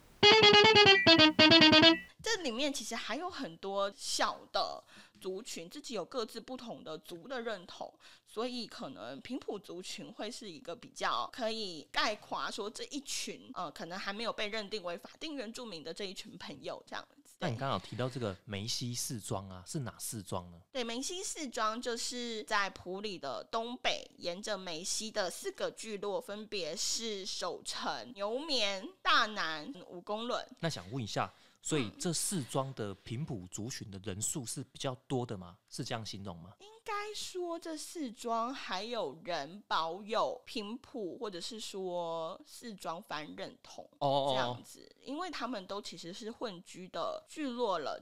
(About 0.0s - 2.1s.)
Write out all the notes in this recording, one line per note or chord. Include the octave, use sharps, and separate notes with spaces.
G#4
A4
G#4
G#4
A4
G#4
G4
E4
D#4
D#4
E4
D#4
D#4
E4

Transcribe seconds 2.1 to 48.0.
这里面其实还有很多小的。族群自己有各自不同的族的认同，所以可能平埔族群会是一个比较可以概括说这一群呃，可能还没有被认定为法定原住民的这一群朋友这样子。那你刚好提到这个梅西四庄啊，是哪四庄呢？对，梅西四庄就是在普里的东北，沿着梅西的四个聚落，分别是守城、牛眠、大南、五公仑。那想问一下。所以这四庄的平埔族群的人数是比较多的吗？是这样形容吗？应该说这四庄还有人保有平埔，或者是说四庄番认同哦这样子，因为他们都其实是混居的聚落了。